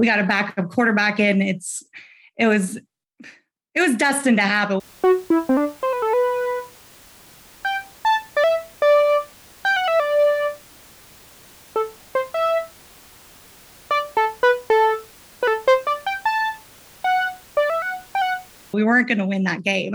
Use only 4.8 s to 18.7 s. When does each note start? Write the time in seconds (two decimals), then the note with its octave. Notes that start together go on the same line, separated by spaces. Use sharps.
5.04 F#4
5.30 E4
5.49 C4
5.57 D4
5.83 C5
5.93 B4
6.02 A4
6.13 B4
7.65 G5
8.05 A5
8.37 D5
8.44 E5
8.82 D5
9.65 G5
9.76 F#5
9.88 E5
10.00 D5
11.76 A4
12.15 C5
12.34 E5
13.91 D5
14.17 A4
14.43 B4
14.70 A4
15.43 B4
15.47 A4
15.68 C5
15.87 D5
16.06 G5
16.25 A5
17.04 F#5
17.57 D5
17.70 E5
17.82 F#5
18.15 G5
18.22 F#5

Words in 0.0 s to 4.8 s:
We got a backup quarterback in. It's, it was, it was destined to happen.